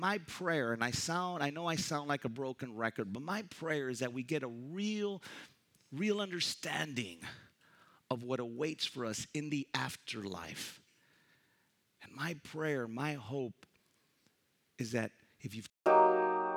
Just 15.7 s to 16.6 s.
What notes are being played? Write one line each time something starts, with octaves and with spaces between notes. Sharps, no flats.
F#3 A#3 D#4 G4